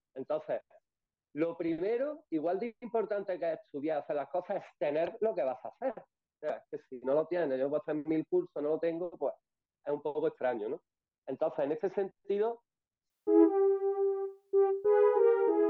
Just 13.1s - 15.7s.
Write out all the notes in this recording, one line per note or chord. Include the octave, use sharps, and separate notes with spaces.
E4 G#4
G4
G4
G#4 B4
G4 A#4
E4 G#4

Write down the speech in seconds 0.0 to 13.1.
Entonces, lo primero, igual de importante que estudiar, hacer las cosas, es tener lo que vas a hacer. O sea, que si no lo tienes, yo puedo hacer mil cursos, no lo tengo, pues es un poco extraño, ¿no? Entonces, en este sentido,